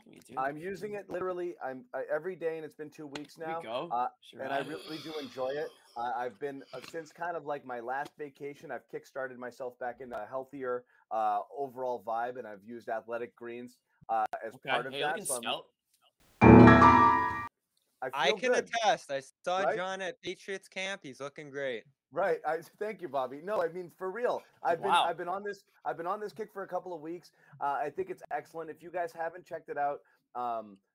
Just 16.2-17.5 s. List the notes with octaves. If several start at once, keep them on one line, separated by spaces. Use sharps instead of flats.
D#1 E2 F#3 A3 D7
D6 E6 G#6 A#6
A#5 B5 D6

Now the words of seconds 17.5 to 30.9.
I, I, can good. attest. I saw right? John at Patriots camp. He's looking great. Right. I thank you, Bobby. No, I mean for real. I've wow. been I've been on this I've been on this kick for a couple of weeks. Uh, I think it's excellent. If you guys haven't checked it out, um,